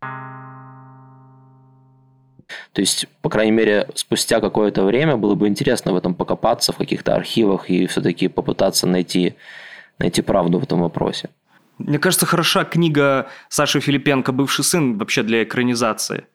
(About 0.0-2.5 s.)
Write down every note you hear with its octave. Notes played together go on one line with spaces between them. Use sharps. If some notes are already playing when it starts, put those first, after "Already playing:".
C3 G#3